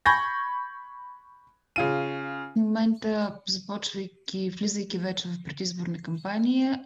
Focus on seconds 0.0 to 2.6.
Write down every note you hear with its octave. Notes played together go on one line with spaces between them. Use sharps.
B5 C#6 G6 G#6 A#6
C#3 F4 D#7